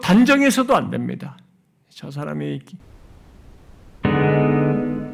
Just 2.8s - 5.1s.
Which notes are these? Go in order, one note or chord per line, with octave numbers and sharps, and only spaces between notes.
D3 G#3 B3 D#4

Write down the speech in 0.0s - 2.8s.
단정해서도 안 됩니다. 저 사람이